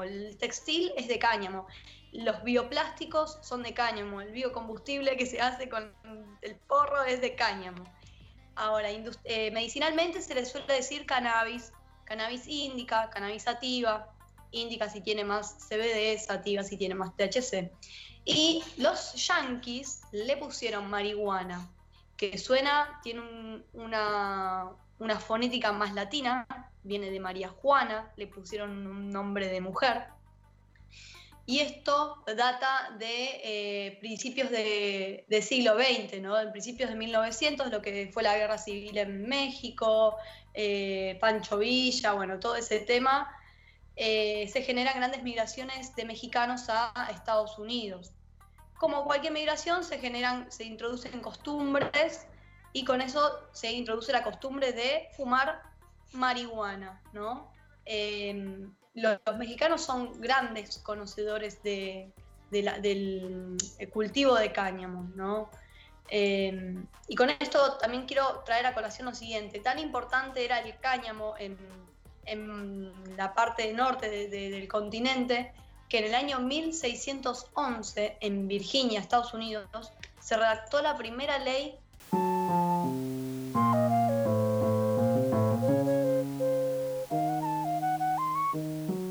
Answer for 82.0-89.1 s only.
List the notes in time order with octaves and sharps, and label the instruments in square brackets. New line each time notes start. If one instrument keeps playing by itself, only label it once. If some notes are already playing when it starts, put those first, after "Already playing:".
[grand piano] F#3 [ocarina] A5
[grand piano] F3
C3
[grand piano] A#2 [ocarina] C6
[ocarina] D#5
F5
C#5
[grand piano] A2 [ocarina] C5
[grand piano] A2
A#2
C3
A2
A#2
[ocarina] C5
[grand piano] C#3 [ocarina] C#5
[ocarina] C#5
C5
C5
[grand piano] D#3 [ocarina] F5
[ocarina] F#5
A#5
A5
F5
F#5
F#5
C6
C#6
[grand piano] D#3
F#3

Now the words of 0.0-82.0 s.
El textil es de cáñamo. Los bioplásticos son de cáñamo. El biocombustible que se hace con el porro es de cáñamo. Ahora, eh, medicinalmente se le suele decir cannabis, cannabis índica, cannabis sativa. índica si tiene más CBD, sativa si tiene más THC. Y los yankees le pusieron marihuana, que suena, tiene una, una fonética más latina, viene de María Juana, le pusieron un nombre de mujer. Y esto data de eh, principios de, siglo XX, ¿no? En principios de 1900, lo que fue la guerra civil en México, eh, Pancho Villa, bueno, todo ese tema, eh, se generan grandes migraciones de mexicanos a Estados Unidos. Como cualquier migración, se generan, se introducen costumbres y con eso se introduce la costumbre de fumar marihuana, ¿no? Los, mexicanos son grandes conocedores de, del cultivo de cáñamo, ¿no? Em, y con esto también quiero traer a colación lo siguiente, tan importante era el cáñamo en, la parte norte del continente, que en el año 1611, en Virginia, Estados Unidos, se redactó la primera ley